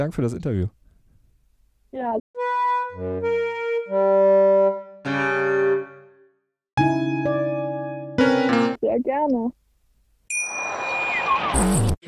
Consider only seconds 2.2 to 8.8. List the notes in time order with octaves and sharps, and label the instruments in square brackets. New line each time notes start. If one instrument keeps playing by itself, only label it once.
[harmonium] B4
F#2
A#4
G3
[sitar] G2 C#3 G3
[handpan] C#3 D#4 E4 [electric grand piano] G#5
[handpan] D5
[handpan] C4 [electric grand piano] C#4 A#4 B4
[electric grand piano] A#2 A#3